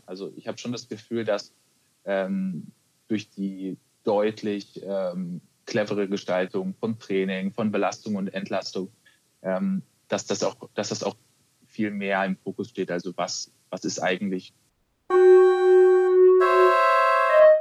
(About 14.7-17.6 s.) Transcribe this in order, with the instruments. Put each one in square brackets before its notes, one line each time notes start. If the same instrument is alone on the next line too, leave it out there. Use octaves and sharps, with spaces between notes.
[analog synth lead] F#4 [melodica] G5
[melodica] C5 C#5 E5
[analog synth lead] D#5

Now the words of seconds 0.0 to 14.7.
Also ich habe schon das Gefühl, dass ähm, durch die deutlich ähm, clevere Gestaltung von Training, von Belastung und Entlastung, ähm, dass das auch, dass das auch viel mehr im Fokus steht. Also was, was ist eigentlich